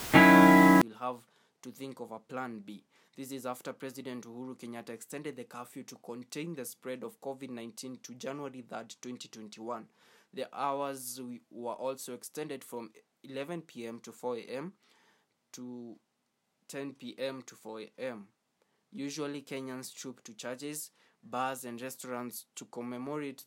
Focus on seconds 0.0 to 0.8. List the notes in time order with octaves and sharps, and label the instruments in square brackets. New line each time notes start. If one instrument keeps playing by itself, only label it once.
[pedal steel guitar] D#3 F#3 C#4 E4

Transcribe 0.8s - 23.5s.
will have to think of a plan B. This is after President Uhuru Kenyatta extended the curfew to contain the spread of COVID 19 to January 3rd, 2021. The hours were also extended from 11 p.m. to 4 a.m. to 10 p.m. to 4 a.m. Usually, Kenyans troop to churches, bars, and restaurants to commemorate